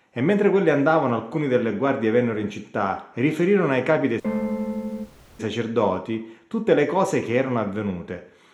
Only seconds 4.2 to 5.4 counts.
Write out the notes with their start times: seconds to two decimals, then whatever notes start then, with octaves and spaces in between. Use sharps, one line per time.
4.25 G#3 A3 A4 C5